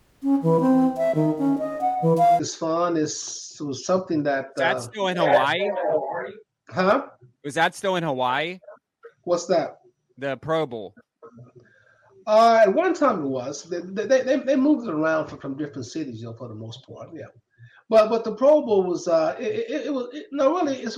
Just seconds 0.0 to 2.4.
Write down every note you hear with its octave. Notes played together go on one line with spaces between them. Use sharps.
C#4
E3
C4
E5
D#3
C#4
D#5
F#5
E3
F5